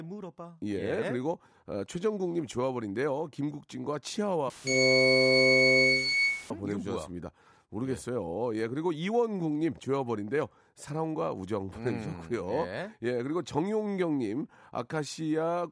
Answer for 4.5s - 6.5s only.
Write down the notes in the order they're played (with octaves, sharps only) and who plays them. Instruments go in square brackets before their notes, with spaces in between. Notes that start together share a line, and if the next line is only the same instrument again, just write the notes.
[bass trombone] C3 [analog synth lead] C#7